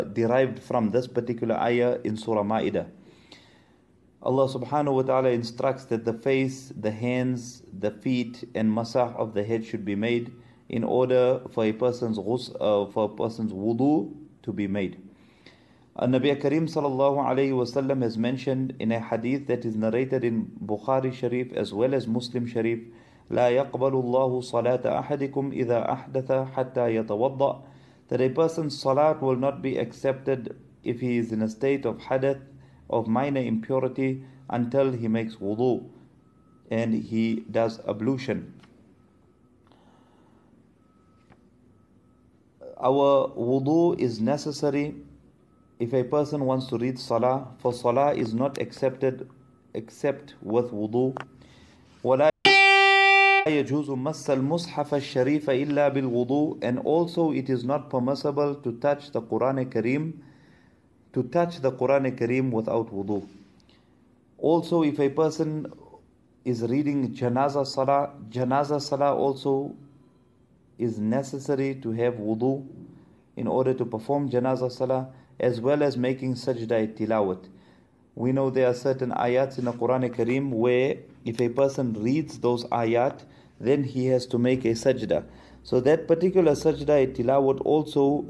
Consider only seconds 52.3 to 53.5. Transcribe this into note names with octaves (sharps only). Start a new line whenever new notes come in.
G4